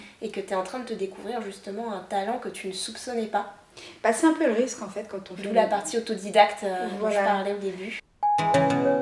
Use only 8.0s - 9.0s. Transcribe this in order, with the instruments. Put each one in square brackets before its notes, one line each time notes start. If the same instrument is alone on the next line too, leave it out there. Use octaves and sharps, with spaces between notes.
[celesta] G#5
[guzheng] E3 G#3
[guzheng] C#3 E3 [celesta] C#5
[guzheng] B2
[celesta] C#5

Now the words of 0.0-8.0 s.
et que tu es en train de te découvrir justement un talent que tu ne soupçonnais pas. Bah, c'est un peu le risque en fait quand on fait. D'où la partie autodidacte euh, dont je parlais au début.